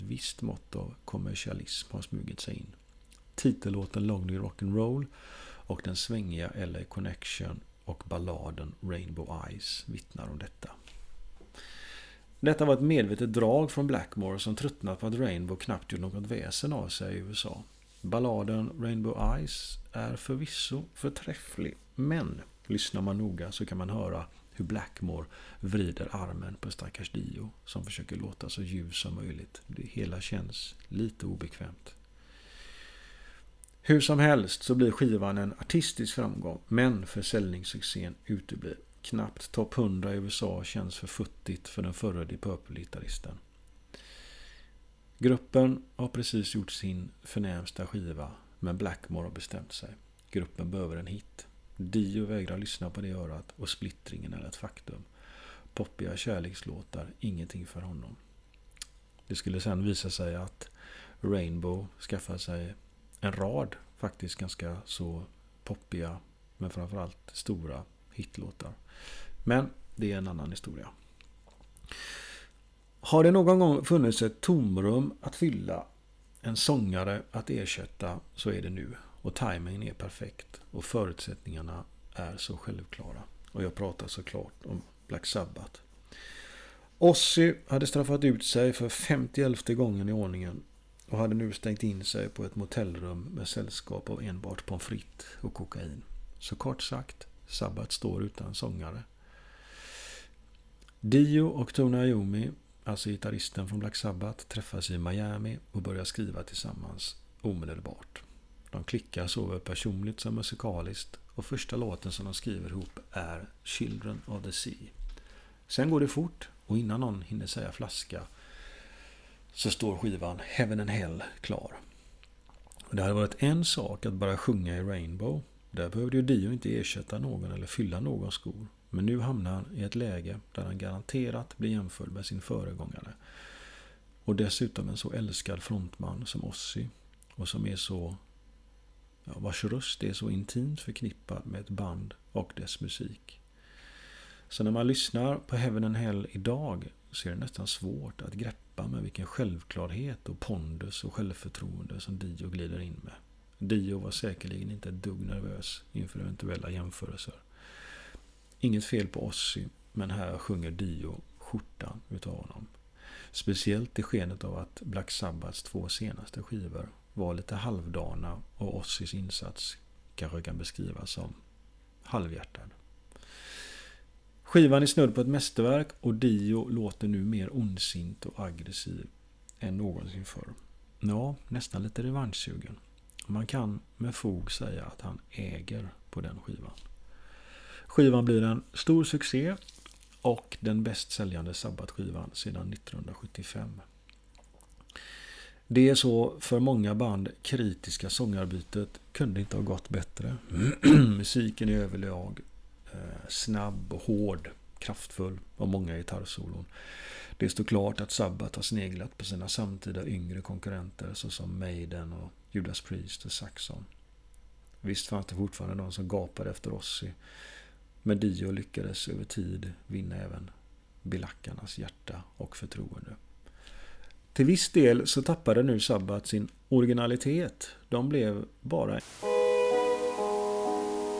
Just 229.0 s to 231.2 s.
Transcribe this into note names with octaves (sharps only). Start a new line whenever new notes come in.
G#3 B4
B3 D#4
G#3
B3 D#4